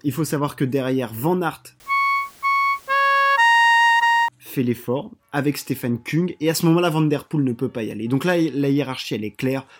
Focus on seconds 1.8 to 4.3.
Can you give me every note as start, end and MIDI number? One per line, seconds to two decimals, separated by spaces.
1.89 2.23 85
2.44 2.73 85
2.89 3.36 73
3.38 3.98 82
4.02 4.26 82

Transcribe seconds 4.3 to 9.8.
fait l'effort avec Stefan Kung et à ce moment-là Van Der Poel ne peut pas y aller. Donc là la hiérarchie elle est claire.